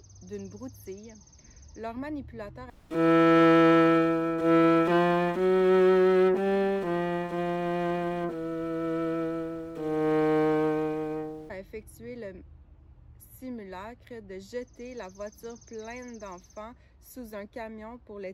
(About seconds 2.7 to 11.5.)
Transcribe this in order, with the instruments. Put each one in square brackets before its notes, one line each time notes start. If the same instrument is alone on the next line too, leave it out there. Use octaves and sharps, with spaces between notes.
[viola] E3
E3
F3
F#3
G3
F3
F3
E3
D#3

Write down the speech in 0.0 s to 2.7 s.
broutille, leur manipulateur